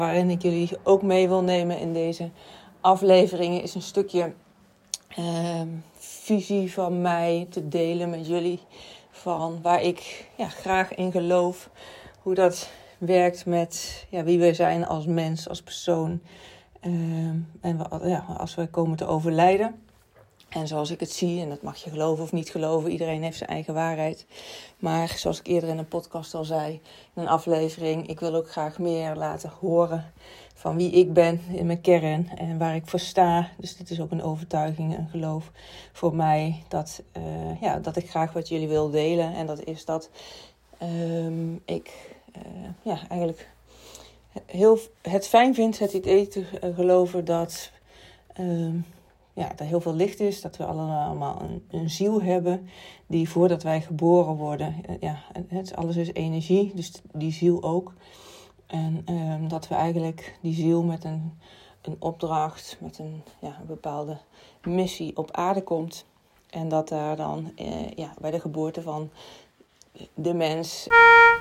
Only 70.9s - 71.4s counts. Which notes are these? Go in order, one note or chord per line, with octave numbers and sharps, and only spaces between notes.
A#4